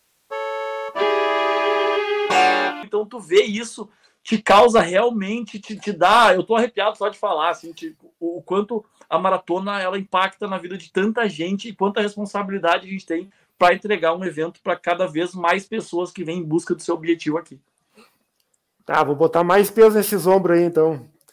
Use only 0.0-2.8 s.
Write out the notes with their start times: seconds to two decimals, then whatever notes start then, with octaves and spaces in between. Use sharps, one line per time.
0.31 A4 C#5
0.95 E4 G4 G#4 D5
2.30 G3 A#3 D4 F4 F#4 G#4 C#5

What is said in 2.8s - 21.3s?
Então, tu vê isso, te causa realmente, te, te dá. Eu tô arrepiado só de falar, assim, tipo, o, quanto a maratona ela impacta na vida de tanta gente e quanta responsabilidade a gente tem para entregar um evento para cada vez mais pessoas que vêm em busca do seu objetivo aqui. Tá, vou botar mais peso nesses ombros aí, então.